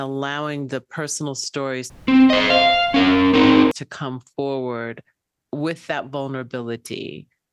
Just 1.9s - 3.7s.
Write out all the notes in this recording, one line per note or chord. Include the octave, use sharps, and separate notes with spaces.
C4
C5 D#5
F5
C#4 A#4
C4 D#4 A#4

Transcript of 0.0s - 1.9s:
allowing the personal stories